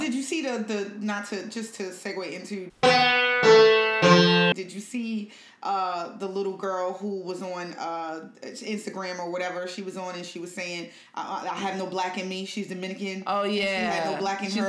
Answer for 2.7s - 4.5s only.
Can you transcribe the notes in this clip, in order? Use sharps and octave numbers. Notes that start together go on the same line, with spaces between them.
B3
A3
F3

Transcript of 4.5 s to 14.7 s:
Did you see uh the little girl who was on uh Instagram or whatever she was on and she was saying I, I have no black in me. She's Dominican. Oh yeah, she had no black in She's her.